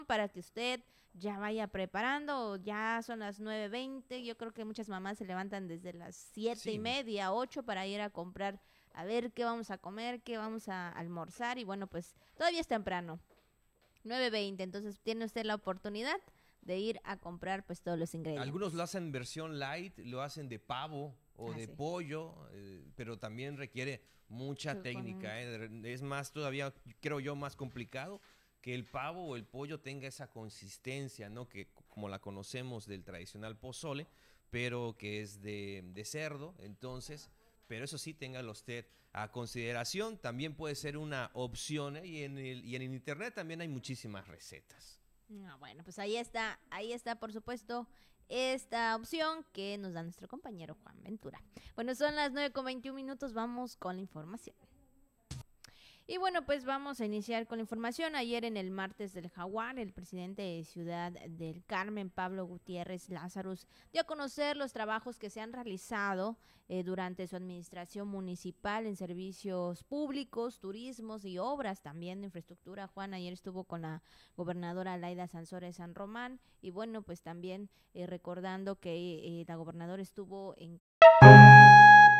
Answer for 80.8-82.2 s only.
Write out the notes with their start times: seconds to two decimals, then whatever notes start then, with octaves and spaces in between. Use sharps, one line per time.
81.02 E5 A#5
81.22 C3 G#3 G#5